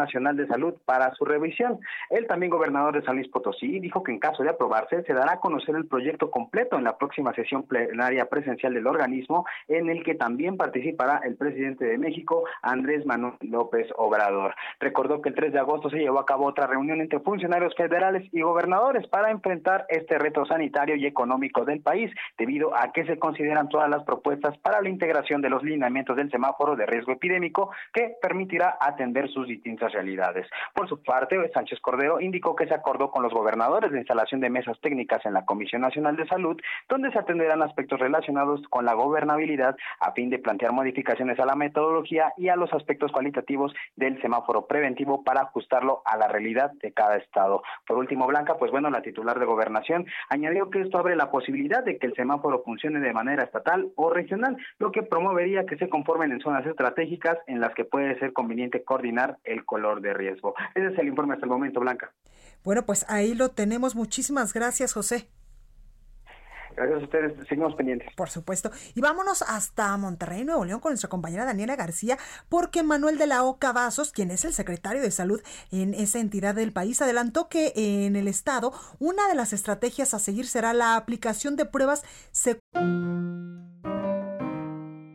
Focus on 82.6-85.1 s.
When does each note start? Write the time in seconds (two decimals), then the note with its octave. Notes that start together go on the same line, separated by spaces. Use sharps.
82.75 F3 F4
83.84 G3 D#4
84.03 D4
84.21 D4
84.40 D#3 C4